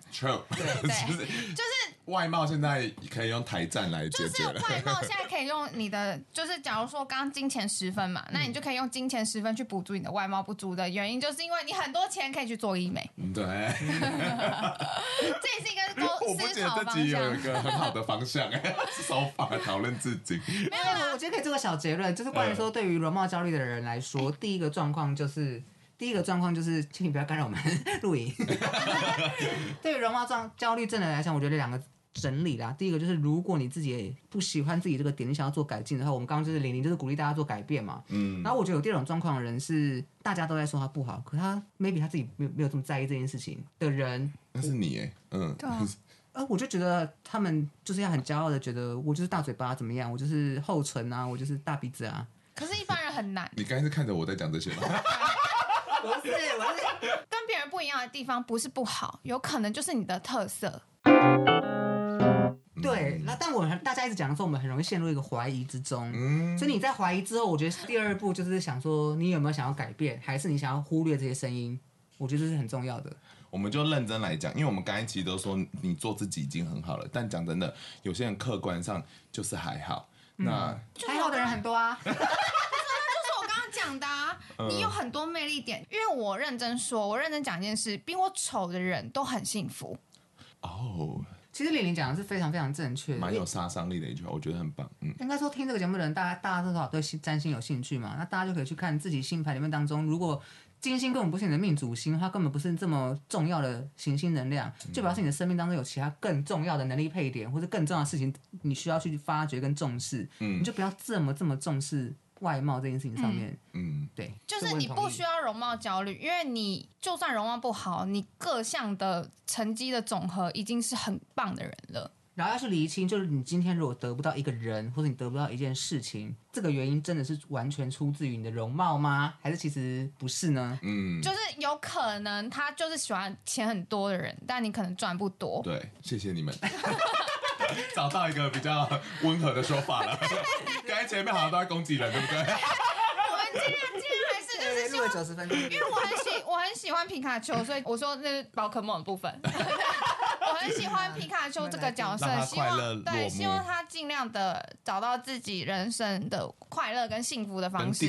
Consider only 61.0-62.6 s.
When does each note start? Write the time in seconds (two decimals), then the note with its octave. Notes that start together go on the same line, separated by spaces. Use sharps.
61.06 B3 D4 E4 F4 G4 C5
61.21 C3 C#5
61.47 E3 A4 F#5
61.63 G#3
62.20 F2 B2 G3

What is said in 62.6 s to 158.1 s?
对。那但我们大家一直讲的时候，我们很容易陷入一个怀疑之中。嗯，所以你在怀疑之后，我觉得第二步就是想说，你有没有想要改变，还是你想要忽略这些声音？我觉得这是很重要的。我们就认真来讲，因为我们刚才其实都说你做自己已经很好了，但讲真的，有些人客观上就是还好。那就是还好的人很多啊。的、你有很多魅力点。因为我认真说，我认真讲一件事，比我丑的人都很幸福。哦，其实玲玲讲的是非常非常正确，蛮有杀伤力的一句话，我觉得很棒。嗯，应该说听这个节目的人，大家大家多少对占星有兴趣嘛？那大家就可以去看自己星盘里面当中，如果金星根本不是你的命主星，它根本不是这么重要的行星能量，就表示你的生命当中有其他更重要的能力配点，或者更重要的事情，你需要去发掘跟重视。嗯你就不要这么这么重视外貌这件事情上面。嗯，对，就是你不需要。要容貌焦虑，因为你就算容貌不好，你各项的成绩的总和已经是很棒的人了。然后要去厘清，就是你今天如果得不到一个人，或者你得不到一件事情，这个原因真的是完全出自于你的容貌吗？还是其实不是呢？嗯，就是有可能他就是喜欢钱很多的人，但你可能赚不多。对，谢谢你们。找到一个比较温和的说法了。刚才前面好像都在攻击人，对不对？我们尽量尽量还是就是希望九十分钟，因为我很喜我很喜欢皮卡丘，所以我说那是宝可梦的部分。我很喜欢皮卡丘这个角色，希望对，希望他尽量的找到自己人生的快乐跟幸福的方式。